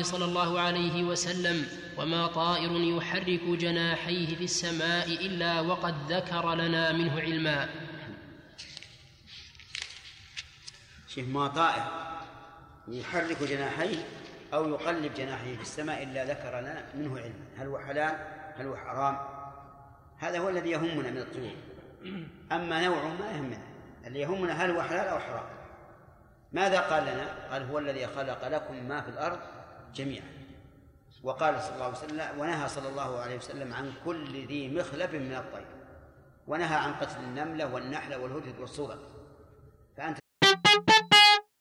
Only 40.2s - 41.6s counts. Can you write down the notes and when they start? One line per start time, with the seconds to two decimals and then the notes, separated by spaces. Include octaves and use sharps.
40.43 G4
40.65 G#4
40.89 A4
41.12 G#4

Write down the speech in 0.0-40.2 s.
صلى الله عليه وسلم وما طائر يحرك جناحيه في السماء إلا وقد ذكر لنا منه علما. شيخ ما طائر يحرك جناحيه أو يقلب جناحيه في السماء إلا ذكر لنا منه علما. هل هو حلال؟ هل هو حرام؟ هذا هو الذي يهمنا من الطيور. أما نوعه ما يهمنا. اللي يهمنا هل هو حلال أو حرام. ماذا قال لنا؟ قال هو الذي خلق لكم ما في الأرض جميعا. وقال صلى الله عليه وسلم ونهى صلى الله عليه وسلم عن كل ذي مخلب من الطير ونهى عن قتل النملة والنحلة والهدهد والصورة فأنت